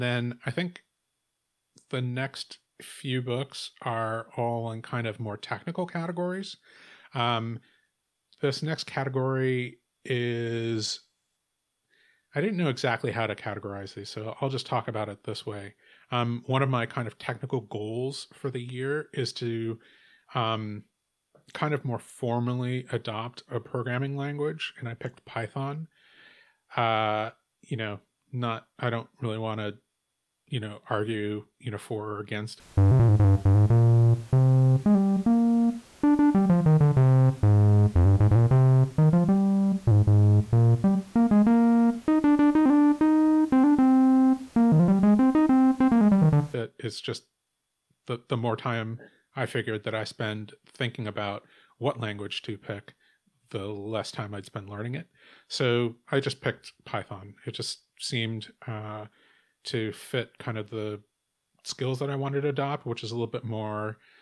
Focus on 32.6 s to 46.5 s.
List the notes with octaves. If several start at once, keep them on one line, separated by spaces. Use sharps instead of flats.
G2
C3
A#2
G#2
G#2
G2
G2
G#2
A#2
C3
G#3
G3
A#3
D4
D4
G3
F3
D#3
D3
C3
G#2
F2
G2
G#2
G#2
A#2
C3
D#3
F3
G3
A#2
G#2
G#2
A#2
G3
A#3
G#3
A#3
D#4
D4
D4
D#4
C4
D4
D#4
C4
D4
C4
A#3
D#3
F3
G3
G#3
C4
D#4
C4
C4
A#3
G#3
G3
D#3
D3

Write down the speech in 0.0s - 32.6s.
then i think the next few books are all in kind of more technical categories. Um, this next category is I didn't know exactly how to categorize these, so I'll just talk about it this way. Um, one of my kind of technical goals for the year is to um, kind of more formally adopt a programming language, and I picked Python. Uh, you know, not I don't really want to, you know, argue, you know, for or against